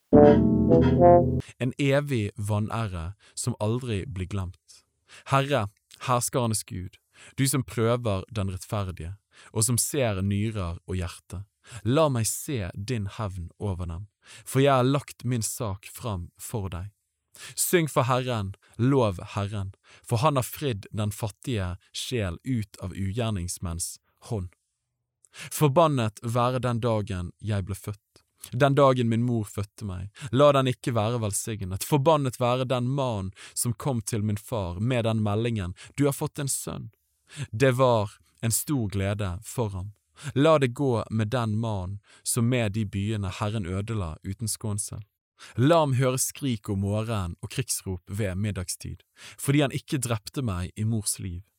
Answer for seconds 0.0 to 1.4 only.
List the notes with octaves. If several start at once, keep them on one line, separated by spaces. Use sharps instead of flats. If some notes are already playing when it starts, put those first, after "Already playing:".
E1 D#2 D3 D#3 F#3 A3
F1 E2 C3 E3
F3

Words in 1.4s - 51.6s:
en evig vanære som aldri blir glemt. Herre, herskernes Gud, du som prøver den rettferdige, og som ser nyrer og hjerte, la meg se din hevn over dem, for jeg har lagt min sak fram for deg. Syng for Herren, lov Herren, for han har fridd den fattige sjel ut av ugjerningsmenns hånd. Forbannet være den dagen jeg ble født, den dagen min mor fødte meg, la den ikke være velsignet, forbannet være den mannen som kom til min far med den meldingen, du har fått en sønn. Det var en stor glede for ham. La det gå med den mannen som med de byene Herren ødela uten skånsel. La ham høre skrik om morgenen og krigsrop ved middagstid, fordi han ikke drepte meg i mors liv,